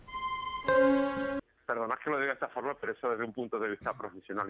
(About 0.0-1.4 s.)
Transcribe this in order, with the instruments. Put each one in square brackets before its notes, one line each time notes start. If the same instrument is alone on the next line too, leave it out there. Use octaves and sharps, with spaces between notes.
[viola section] C6
[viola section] C#4 [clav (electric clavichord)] C5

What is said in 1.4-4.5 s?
perdonad que lo diga de esta forma, pero eso desde un punto de vista profesional